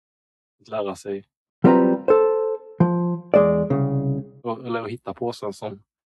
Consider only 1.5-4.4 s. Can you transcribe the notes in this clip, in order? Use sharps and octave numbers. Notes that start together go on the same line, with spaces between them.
F#3 G3 C4 F4 B4 A#5
A4 C5
F3
E2 G#3 D5
C2 C#3